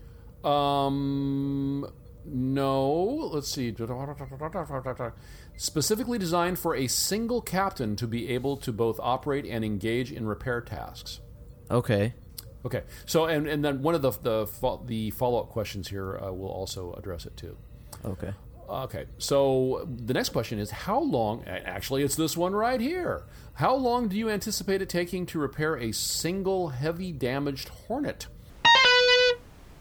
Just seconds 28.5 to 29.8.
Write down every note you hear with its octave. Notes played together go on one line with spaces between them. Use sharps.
A#5
C5
B4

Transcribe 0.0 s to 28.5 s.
Um, no. Let's see. Specifically designed for a single captain to be able to both operate and engage in repair tasks. Okay. Okay. So, and, and then one of the the, the follow up questions here uh, will also address it too. Okay. Okay, so the next question is how long? Actually, it's this one right here. How long do you anticipate it taking to repair a single heavy damaged Hornet?